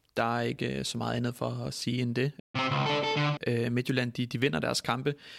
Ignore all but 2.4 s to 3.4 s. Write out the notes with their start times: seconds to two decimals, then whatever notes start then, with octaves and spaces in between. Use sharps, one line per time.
2.55 C3 C4
2.71 C#2
2.86 D4 A4
3.03 A4
3.17 D3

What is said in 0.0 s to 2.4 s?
der er ikke øh, så meget andet for at sige end det.